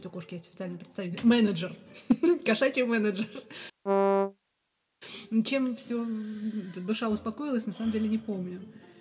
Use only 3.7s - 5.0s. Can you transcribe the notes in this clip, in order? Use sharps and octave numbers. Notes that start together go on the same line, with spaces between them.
G3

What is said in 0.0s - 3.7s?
у кошки есть официальный представитель, менеджер, кошачий менеджер.